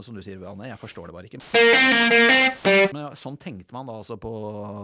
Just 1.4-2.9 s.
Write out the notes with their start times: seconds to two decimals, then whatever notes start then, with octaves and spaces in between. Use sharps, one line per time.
1.55 A#3
1.73 C4
1.92 A#3
2.11 A#3
2.29 C4
2.67 G3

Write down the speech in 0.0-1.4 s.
som du sier, Anne, jeg forstår det bare ikke.